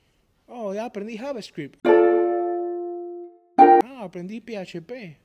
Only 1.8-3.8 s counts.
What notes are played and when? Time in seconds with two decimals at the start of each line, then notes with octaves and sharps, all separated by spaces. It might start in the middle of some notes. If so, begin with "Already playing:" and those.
1.85 F4 A4 D5
3.58 D4 F4 A#4 G5